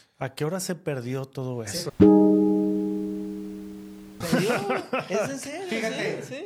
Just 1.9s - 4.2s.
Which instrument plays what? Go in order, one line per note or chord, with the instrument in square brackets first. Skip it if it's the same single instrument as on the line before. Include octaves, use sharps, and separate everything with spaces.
[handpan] G3 D#4 G#4